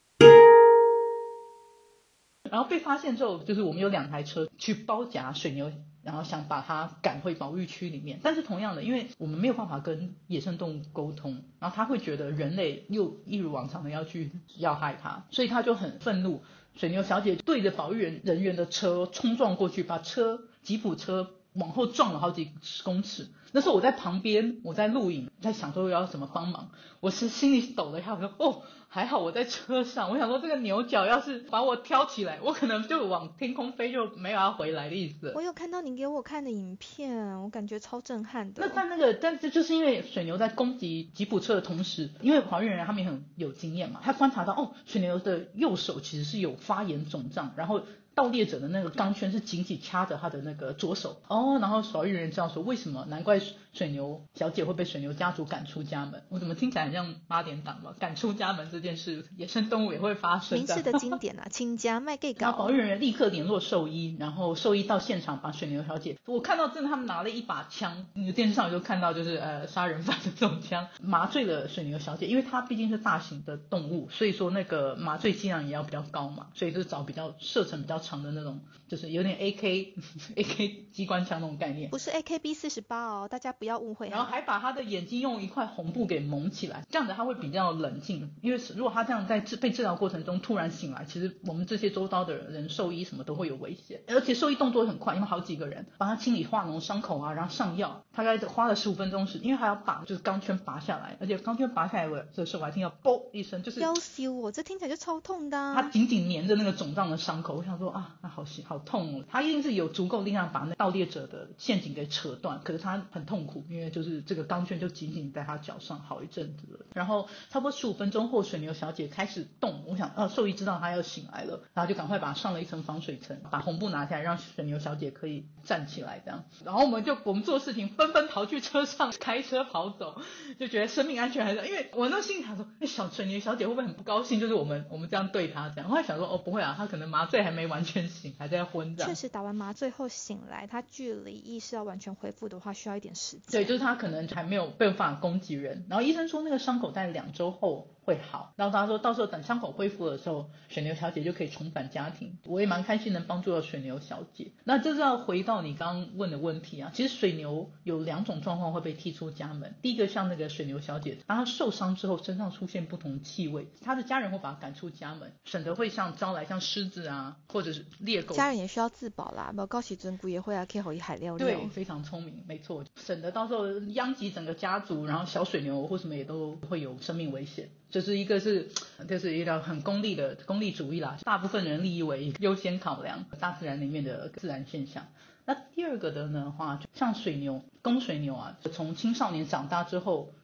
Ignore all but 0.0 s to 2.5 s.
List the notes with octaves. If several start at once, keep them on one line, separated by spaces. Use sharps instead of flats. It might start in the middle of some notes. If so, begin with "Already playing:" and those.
G#4 A#4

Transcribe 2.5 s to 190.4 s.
然后被发现之后，就是我们有两台车去包夹水牛，然后想把它赶回保育区里面。但是同样的，因为我们没有办法跟野生动物沟通，然后他会觉得人类又一如往常的要去要害它，所以他就很愤怒。水牛小姐对着保育员人员的车冲撞过去，把车吉普车往后撞了好几公尺。那时候我在旁边，我在录影，在想说要怎么帮忙。我是心里抖了一下，我说哦，还好我在车上。我想说这个牛角要是把我挑起来，我可能就往天空飞，就没有要回来的意思。我有看到你给我看的影片，我感觉超震撼的。那但那个，但是就是因为水牛在攻击吉普车的同时，因为保育人员他们也很有经验嘛，他观察到哦，水牛的右手其实是有发炎肿胀，然后。盗猎者的那个钢圈是紧紧掐着他的那个左手哦，然后保育人员知道说为什么？难怪水牛小姐会被水牛家族赶出家门。我怎么听起来很像八点档嘛？赶出家门这件事，野生动物也会发生。名次的经典啊， 亲家卖给搞。保育人员立刻联络兽医，然后兽医到现场把水牛小姐，我看到真的他们拿了一把枪，你电视上就看到就是呃杀人犯的这种枪，麻醉了水牛小姐，因为它毕竟是大型的动物，所以说那个麻醉剂量也要比较高嘛，所以就是找比较射程比较。长的那种，就是有点 A K A K 机关枪那种概念，不是 A K B 四十八哦，大家不要误会。然后还把他的眼睛用一块红布给蒙起来，这样子他会比较冷静。因为如果他这样在治被治疗过程中突然醒来，其实我们这些周遭的人兽医什么都会有危险。而且兽医动作很快，因为好几个人帮他清理化脓伤口啊，然后上药，大概花了十五分钟时，因为还要把就是钢圈拔下来，而且钢圈拔下来的时候我还听到嘣一声，就是要修我，这听起来就超痛的。他紧紧粘着那个肿胀的伤口，我想说。啊，那好心好痛哦！他一定是有足够力量把那盗猎者的陷阱给扯断，可是他很痛苦，因为就是这个钢圈就紧紧在他脚上好一阵子。然后差不多十五分钟后，水牛小姐开始动，我想，呃，兽医知道她要醒来了，然后就赶快把上了一层防水层，把红布拿下来，让水牛小姐可以站起来这样。然后我们就我们做事情纷纷逃去车上，开车跑走，就觉得生命安全还是因为我那心里想说，哎，小水牛小姐会不会很不高兴？就是我们我们这样对她这样。后来想说，哦，不会啊，她可能麻醉还没完。全醒还在昏着。确实打完麻醉后醒来，他距离意识要完全恢复的话，需要一点时间。对，就是他可能还没有办法攻击人。然后医生说那个伤口在两周后。会好，然后他说到时候等伤口恢复的时候，水牛小姐就可以重返家庭。我也蛮开心能帮助到水牛小姐。那这是要回到你刚刚问的问题啊，其实水牛有两种状况会被踢出家门。第一个像那个水牛小姐，当她受伤之后身上出现不同气味，她的家人会把她赶出家门，省得会像招来像狮子啊或者是猎狗。家人也需要自保啦，不高喜尊姑也会啊，可以好一海料料。对，非常聪明，没错，省得到时候殃及整个家族，然后小水牛或什么也都会有生命危险。就是一个是，就是一个很功利的功利主义啦，大部分人利益为优先考量，大自然里面的自然现象。那第二个的呢话，像水牛，公水牛啊，从青少年长大之后。